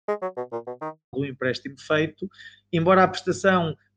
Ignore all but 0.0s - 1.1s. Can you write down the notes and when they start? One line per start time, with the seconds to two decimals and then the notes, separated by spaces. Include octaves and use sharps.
0.08 G#3
0.22 F#3
0.37 B2
0.52 A#2
0.67 B2
0.82 D#3